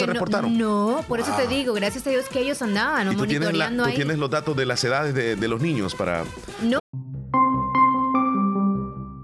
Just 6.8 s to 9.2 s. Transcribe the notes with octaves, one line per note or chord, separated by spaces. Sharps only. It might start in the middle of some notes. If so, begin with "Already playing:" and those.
C3
C2
C4 C6
C2
C4 C6
C4
C4 D6
G3
G3
C2
C2